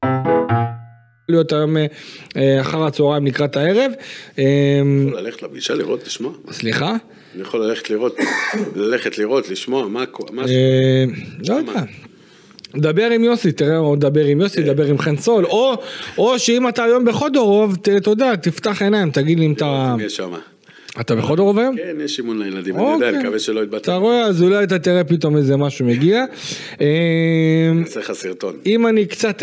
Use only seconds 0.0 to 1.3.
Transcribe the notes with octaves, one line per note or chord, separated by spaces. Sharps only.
C3
E3 G#3 B3
A#2